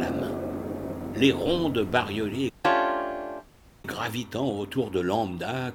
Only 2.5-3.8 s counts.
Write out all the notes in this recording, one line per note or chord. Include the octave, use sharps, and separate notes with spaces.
A3 C#4 D4 F4 G4 C#5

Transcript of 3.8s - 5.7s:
gravitant autour de lambda